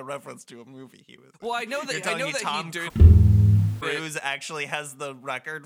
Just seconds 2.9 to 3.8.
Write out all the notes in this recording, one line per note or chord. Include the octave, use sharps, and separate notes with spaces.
E2 G#2